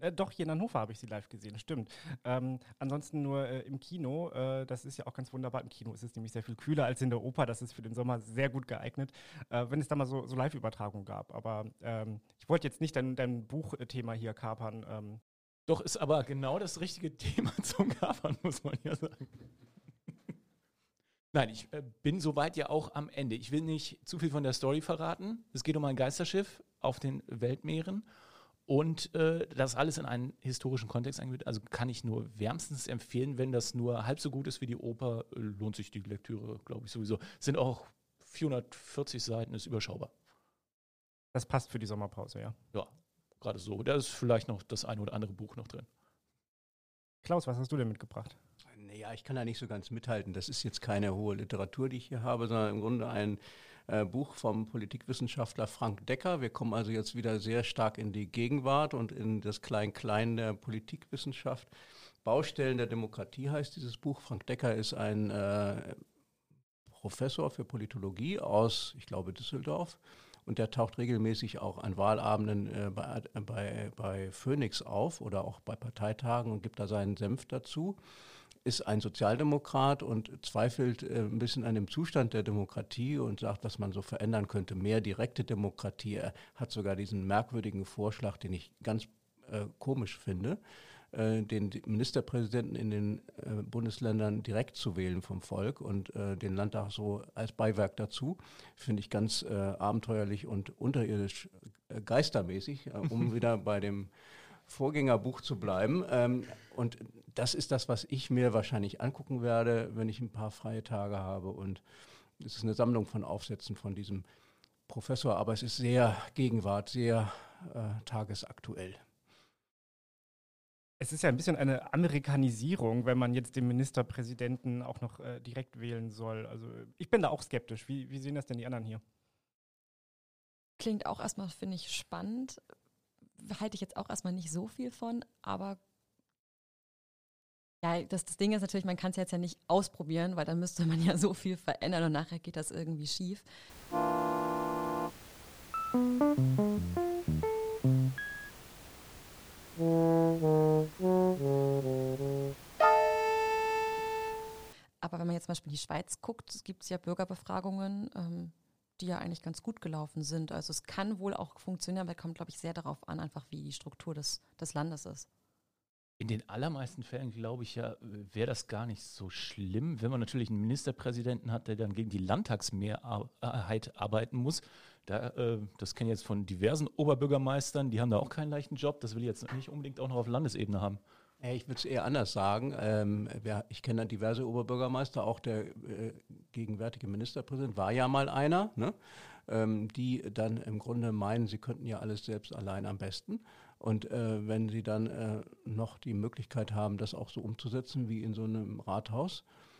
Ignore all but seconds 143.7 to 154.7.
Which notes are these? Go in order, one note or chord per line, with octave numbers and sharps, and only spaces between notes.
E3 A#3 D4 F4
E6
B3
D4
C3
G#3
F2
F4
D#2
A4
C3
G#6
E3
D#3
F#3
C#3
C3
C#3
A4 D#5 F5 A5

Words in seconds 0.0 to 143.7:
Äh, doch, hier in Hannover habe ich sie live gesehen, stimmt. Ähm, ansonsten nur äh, im Kino. Äh, das ist ja auch ganz wunderbar. Im Kino ist es nämlich sehr viel kühler als in der Oper. Das ist für den Sommer sehr gut geeignet, äh, wenn es da mal so, so Live-Übertragungen gab. Aber ähm, ich wollte jetzt nicht dein, dein Buchthema hier kapern. Doch, ist aber genau das richtige Thema zum Covern, muss man ja sagen. Nein, ich äh, bin soweit ja auch am Ende. Ich will nicht zu viel von der Story verraten. Es geht um ein Geisterschiff auf den Weltmeeren und äh, das alles in einen historischen Kontext eingeführt. Also kann ich nur wärmstens empfehlen, wenn das nur halb so gut ist wie die Oper, lohnt sich die Lektüre, glaube ich sowieso. Sind auch 440 Seiten, ist überschaubar. Das passt für die Sommerpause, ja. Ja, gerade so. Da ist vielleicht noch das eine oder andere Buch noch drin. Klaus, was hast du denn mitgebracht? Naja, ich kann da nicht so ganz mithalten. Das ist jetzt keine hohe Literatur, die ich hier habe, sondern im Grunde ein äh, Buch vom Politikwissenschaftler Frank Decker. Wir kommen also jetzt wieder sehr stark in die Gegenwart und in das Klein-Klein der Politikwissenschaft. Baustellen der Demokratie heißt dieses Buch. Frank Decker ist ein äh, Professor für Politologie aus, ich glaube, Düsseldorf. Und der taucht regelmäßig auch an Wahlabenden äh, bei, bei, bei Phoenix auf oder auch bei Parteitagen und gibt da seinen Senf dazu ist ein Sozialdemokrat und zweifelt äh, ein bisschen an dem Zustand der Demokratie und sagt, was man so verändern könnte. Mehr direkte Demokratie. Er hat sogar diesen merkwürdigen Vorschlag, den ich ganz äh, komisch finde, äh, den Ministerpräsidenten in den äh, Bundesländern direkt zu wählen vom Volk und äh, den Landtag so als Beiwerk dazu, finde ich ganz äh, abenteuerlich und unterirdisch geistermäßig, um wieder bei dem Vorgängerbuch zu bleiben. Ähm, und das ist das, was ich mir wahrscheinlich angucken werde, wenn ich ein paar freie Tage habe. Und es ist eine Sammlung von Aufsätzen von diesem Professor, aber es ist sehr Gegenwart, sehr äh, tagesaktuell. Es ist ja ein bisschen eine Amerikanisierung, wenn man jetzt den Ministerpräsidenten auch noch äh, direkt wählen soll. Also ich bin da auch skeptisch. Wie, wie sehen das denn die anderen hier? Klingt auch erstmal, finde ich, spannend halte ich jetzt auch erstmal nicht so viel von, aber ja, das, das Ding ist natürlich, man kann es jetzt ja nicht ausprobieren, weil dann müsste man ja so viel verändern und nachher geht das irgendwie schief.